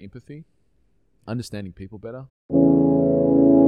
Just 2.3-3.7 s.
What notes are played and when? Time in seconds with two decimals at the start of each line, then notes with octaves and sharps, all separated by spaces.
2.52 E2 C#3 E3 A3 C#4